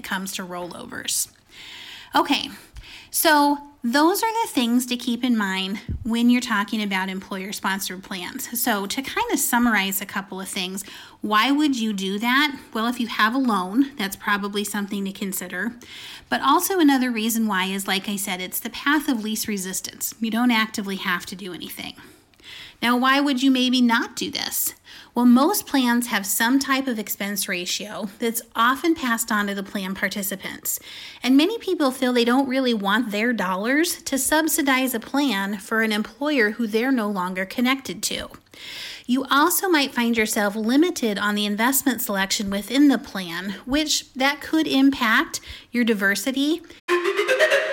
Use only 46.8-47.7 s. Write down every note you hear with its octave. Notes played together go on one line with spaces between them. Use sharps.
F4
G4
G#4
C5
D#5
C#5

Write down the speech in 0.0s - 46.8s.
comes to rollovers. Okay, so those are the things to keep in mind when you're talking about employer sponsored plans. So, to kind of summarize a couple of things, why would you do that? Well, if you have a loan, that's probably something to consider. But also, another reason why is like I said, it's the path of least resistance. You don't actively have to do anything. Now, why would you maybe not do this? Well, most plans have some type of expense ratio that's often passed on to the plan participants. And many people feel they don't really want their dollars to subsidize a plan for an employer who they're no longer connected to. You also might find yourself limited on the investment selection within the plan, which that could impact your diversity